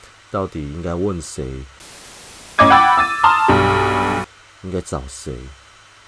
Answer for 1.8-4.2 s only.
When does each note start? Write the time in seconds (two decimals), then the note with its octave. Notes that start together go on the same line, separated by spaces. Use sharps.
2.58 A1 C#4 D#5 D6 G#6 D#7
2.70 F#5 G5 B5 E6 A6
2.98 E6 A6 D#7
3.24 A5 A#5 C6 D#6 F6
3.48 B1 G2 G3